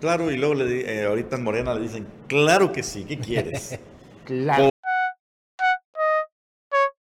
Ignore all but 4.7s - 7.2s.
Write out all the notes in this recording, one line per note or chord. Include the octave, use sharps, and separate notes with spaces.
F#5
F#5
D#5
C#5